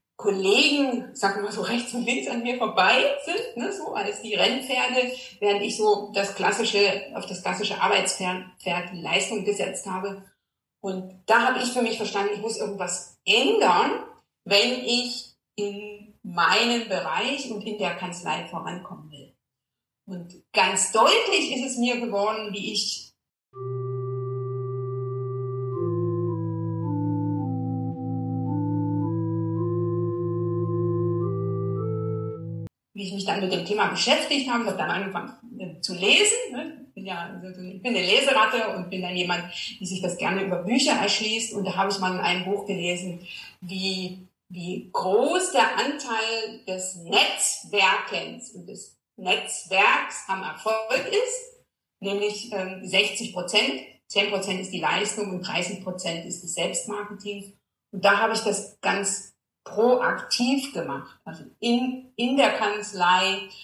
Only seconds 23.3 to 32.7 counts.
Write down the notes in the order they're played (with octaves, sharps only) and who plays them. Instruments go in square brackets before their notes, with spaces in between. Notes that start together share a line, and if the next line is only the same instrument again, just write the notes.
[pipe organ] B2 G4
A2 E3 F4
E4
D4
C4
A2 E3 C4
D4
E4
F4
A2 E3
F4
G4
A4
A2 E3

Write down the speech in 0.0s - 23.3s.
Kollegen, sagen wir mal so rechts und links an mir vorbei sind, ne, so als die Rennpferde, während ich so das klassische, auf das klassische Arbeitspferd Leistung gesetzt habe. Und da habe ich für mich verstanden, ich muss irgendwas ändern, wenn ich in meinem Bereich und in der Kanzlei vorankommen will. Und ganz deutlich ist es mir geworden, wie ich